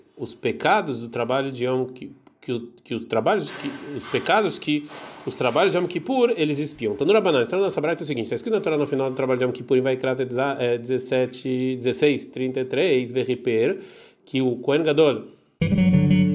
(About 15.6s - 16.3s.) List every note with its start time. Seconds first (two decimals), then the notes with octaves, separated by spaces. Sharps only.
15.61 G2 E3
15.72 G3
15.78 F#3
15.93 D3 F#3
16.10 F#3